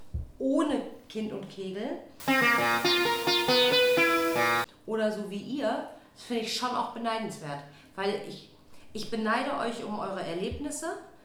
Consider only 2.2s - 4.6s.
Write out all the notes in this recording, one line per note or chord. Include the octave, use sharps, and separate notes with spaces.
C4
A#3
A#2
F4
A#4
F4
B3
B4
E4
A#2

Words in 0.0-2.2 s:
ohne Kind und Kegel